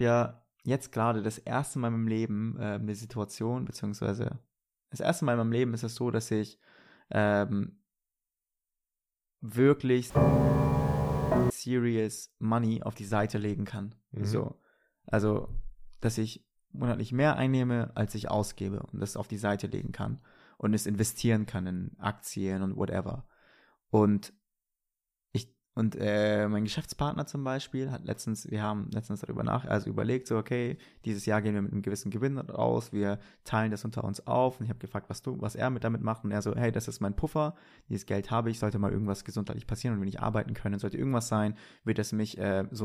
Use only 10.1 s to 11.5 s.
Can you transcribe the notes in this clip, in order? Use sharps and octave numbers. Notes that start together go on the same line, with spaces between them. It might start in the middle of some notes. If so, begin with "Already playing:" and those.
E1 D2 C3 D5
B2 F#3 D#5